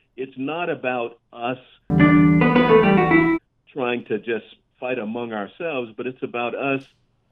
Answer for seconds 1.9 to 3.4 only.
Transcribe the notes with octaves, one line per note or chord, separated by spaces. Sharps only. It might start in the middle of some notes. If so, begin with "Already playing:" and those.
Already playing: E2 D3 G3
D4 D5
B3 B4
B3 B4
A3 A4
G3 G4
F#4
E4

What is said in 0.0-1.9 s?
It's not about us